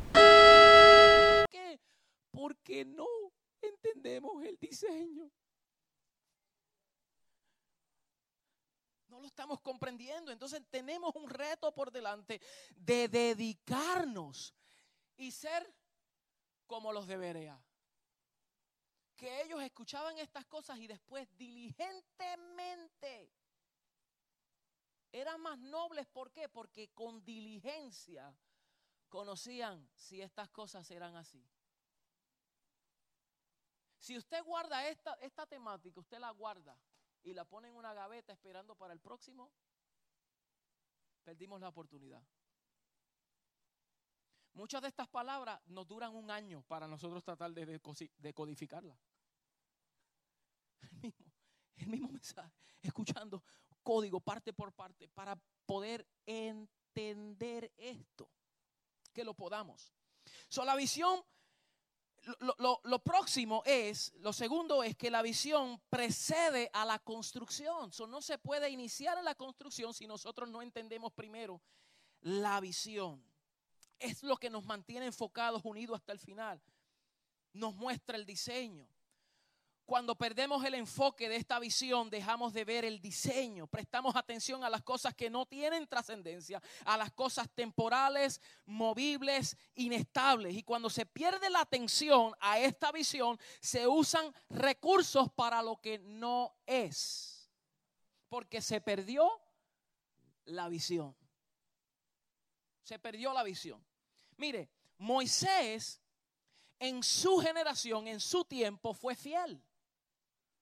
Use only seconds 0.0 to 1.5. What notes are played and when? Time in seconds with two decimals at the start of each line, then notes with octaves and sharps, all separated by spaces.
0.15 G#4 E5